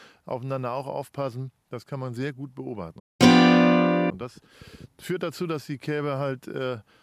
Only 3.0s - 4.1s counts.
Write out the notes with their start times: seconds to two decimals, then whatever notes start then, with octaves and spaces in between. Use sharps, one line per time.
3.21 F3 B3 D4 G4 D5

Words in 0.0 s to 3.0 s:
aufeinander auch aufpassen. Das kann man sehr gut beobachten.